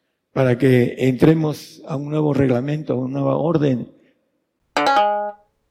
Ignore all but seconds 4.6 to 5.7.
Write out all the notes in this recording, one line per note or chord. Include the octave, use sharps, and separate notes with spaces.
D3
C#4
G#3